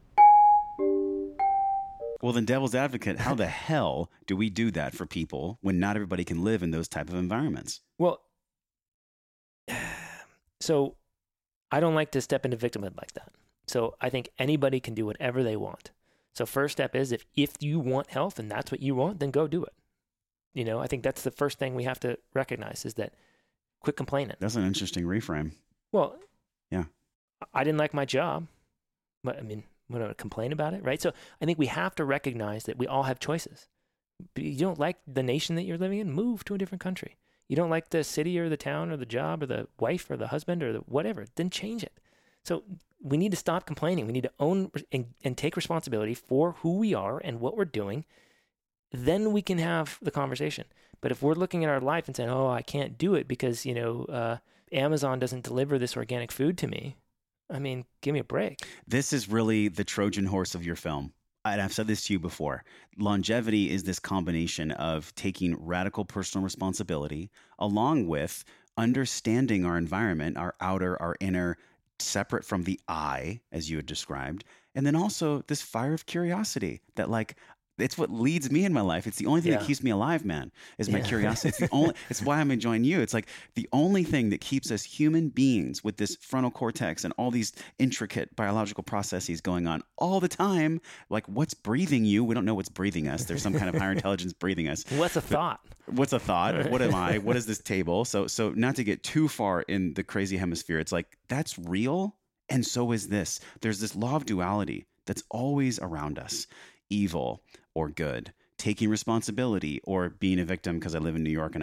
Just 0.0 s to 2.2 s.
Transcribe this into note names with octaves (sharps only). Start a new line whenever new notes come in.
G#5
D4 G4 D5
G5
A#4 D5